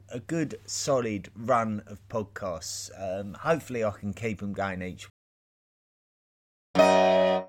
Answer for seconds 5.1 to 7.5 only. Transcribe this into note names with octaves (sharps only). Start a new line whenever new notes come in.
F#2 D#5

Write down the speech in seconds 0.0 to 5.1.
a good solid run of podcasts. Um, hopefully, I can keep them going each